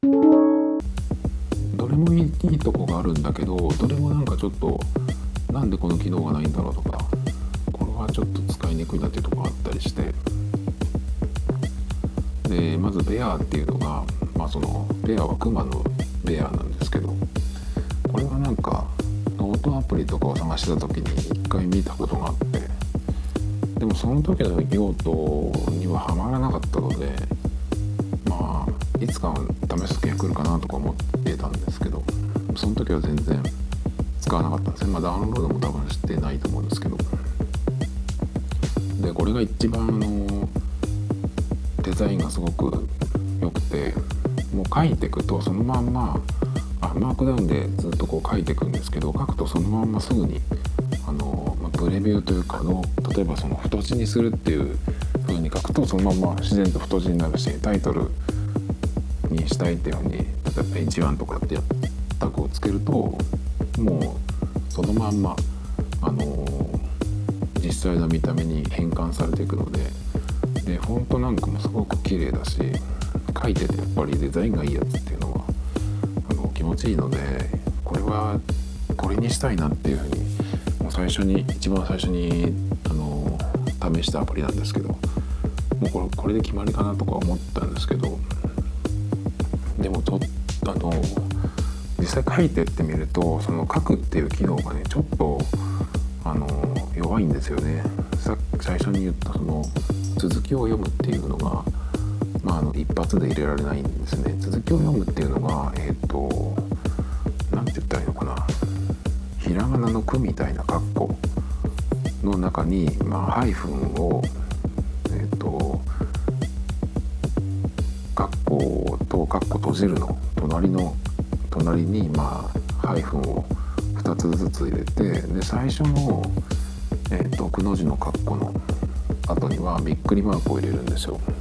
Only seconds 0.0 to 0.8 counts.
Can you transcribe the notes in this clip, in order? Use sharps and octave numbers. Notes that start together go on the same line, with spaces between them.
C#4
A4
D#4
C#5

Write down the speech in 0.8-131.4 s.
どれもいいとこがあるんだけどどれもなんかちょっとんでこの機能がないんだろうとかこれはちょっと使いにくいなっていうとこがあったりして。でまずベアっていうのが、まあ、そのベアはクマのベアなんですけどこれはなんかノートアプリとかを探してた時に一回見たことがあってでもその時の用途にはハマらなかったのでまあいつか試す時が来るかなとか思ってたんですけどその時は全然使わなかったんですね。まあダウンロードも多分してないと思うんですけど。でこれが一番あのデザインがすごく良くてもう書いていくとそのまんまあマークダウンでずっとこう書いていくんですけど書くとそのまんますぐにあの、まあ、プレビューというかの例えばその太字にするっていう風に書くとそのまま自然と太字になるしタイトル にしたいっていう風に例えば H1 とかって タグをつけるともうそのまんまあの実際の見た目に変換されていくのででフォントなんかもすごく綺麗だし書いててやっぱりデザインがいいやつっていうのはあの気持ちいいのでこれはこれにしたいなっていうふうにもう最初に一番最初にあの試したアプリなんですけどもうこれこれで決まりかなとか思ったんですけどでもちょっとあの実際書いてってみるとその書くっていう機能がねちょっとあの弱いんですよね。さ最初に言ったその続きを読むっていうのが、まあ、あの一発で入れられないんですね。続きを読むっていうのがえっ、ー、と何て言ったらいいのかな。ひらがなの「句」みたいな括弧の中に、まあ、ハイフンをえっ、ー、と括弧と括弧閉じるの。隣の隣にまあハイフンを 2つずつ入れてで最初の えーと、くの字の括弧の後にはびっくりマークを入れるんですよ。